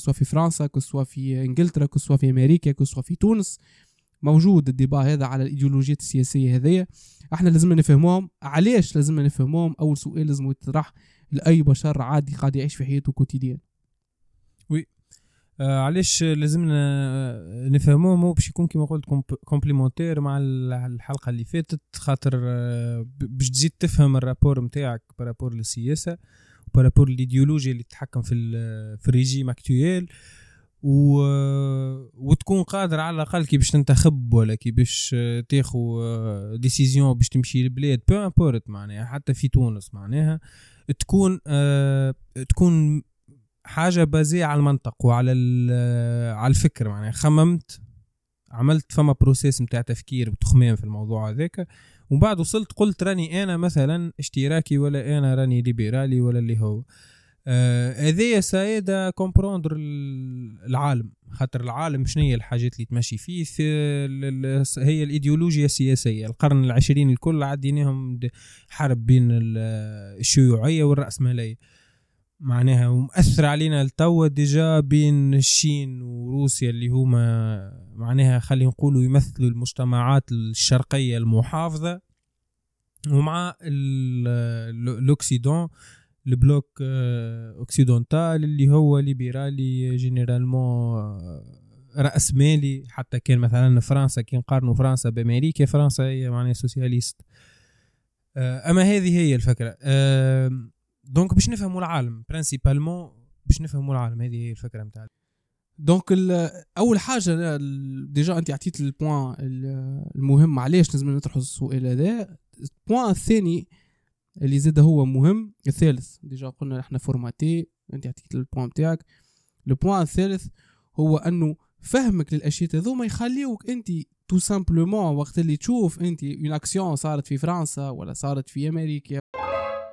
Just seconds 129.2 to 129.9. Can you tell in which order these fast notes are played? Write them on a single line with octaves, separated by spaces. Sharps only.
C5 G#5 D#6 C#5 E5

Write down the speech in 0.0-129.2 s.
soit في فرنسا que ce soit في إنجلترا que ce soit في أمريكا que ce soit في تونس. موجود ال débat هذا على الايديولوجيات السياسية هذيا. إحنا لازمنا نفهموهم. علاش لازمنا نفهموهم؟ أول سؤال لازم يطرح لأي بشر عادي قاعد يعيش في حياته كوتيديان وي. آه علاش لازمنا نفهموهم هو باش يكون كما قلت complémentaire مع الحلقة اللي فاتت خاطر آه باش تزيد تفهم ال rapport نتاعك par rapport للسياسة و par rapport الايديولوجيا اللي تتحكم في في ال régime actuel و... وتكون قادر على الأقل كي باش تنتخب ولا كي باش تاخو décision باش تمشي للبلاد peu importe معناها حتى في تونس معناها. تكون آه تكون حاجة basée على المنطق وعلى على الفكر. معناها خممت عملت فما processus نتاع تفكير وتخمام في الموضوع هذاك. ومن بعد وصلت قلت راني أنا مثلا اشتراكي ولا أنا راني ليبرالي ولا اللي هو. آه، هذايا ça aide à comprendre العالم. خاطر العالم شنو هي الحاجات اللي تمشي فيه؟ هي الإيديولوجيا السياسية. القرن العشرين الكل عديناهم حرب بين الشيوعية والرأسمالية. معناها ومأثر علينا التوا déjà بين الصين وروسيا اللي هما معناها خلينا نقولوا يمثلوا المجتمعات الشرقية المحافظة. ومع ال occident ال bloc occidental اللي هو ليبرالي généralement رأس مالي. حتى كان مثلا فرنسا كي نقارنوا فرنسا بأمريكا فرنسا هي معناها socialiste. أما هذه هي الفكرة. donc باش نفهموا العالم principalement باش نفهموا العالم هذه هي الفكرة نتاع donc أول حاجة déjà أنت عطيت ال point المهم علاش لازم نطرحوا السؤال هذا. ال point الثاني اللي زاد هو مهم. الثالث déjà قلنا إحنا format أنت عطيت ال point بتاعك. ال point الثالث هو أنه فهمك للأشياء هذوما يخليوك أنت tout simplement وقت اللي تشوف أنت une action صارت في فرنسا ولا صارت في أمريكا